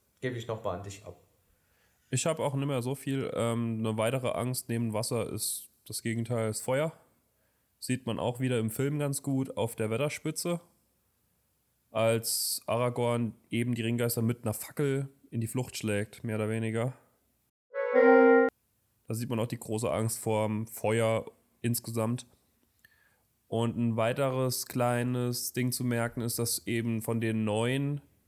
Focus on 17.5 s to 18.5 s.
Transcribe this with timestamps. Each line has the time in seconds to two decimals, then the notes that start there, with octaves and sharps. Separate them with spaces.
17.73 A4 B4 C#5
17.95 C4 A#4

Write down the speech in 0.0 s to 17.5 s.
gebe ich noch mal an dich ab. Ich habe auch nicht mehr so viel. Ähm, eine weitere Angst neben Wasser ist das Gegenteil, ist Feuer. Sieht man auch wieder im Film ganz gut auf der Wetterspitze, als Aragorn eben die Ringgeister mit einer Fackel in die Flucht schlägt, mehr oder weniger.